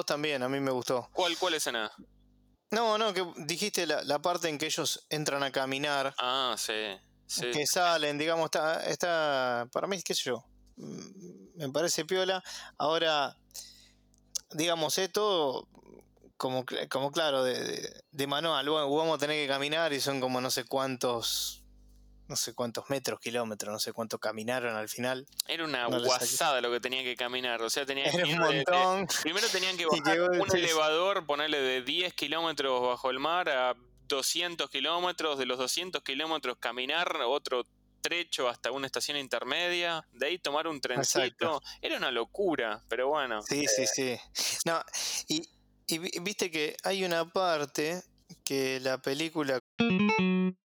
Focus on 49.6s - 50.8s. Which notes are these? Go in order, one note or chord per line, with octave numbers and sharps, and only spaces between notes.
A#3
F#3
G#3
A4
F#3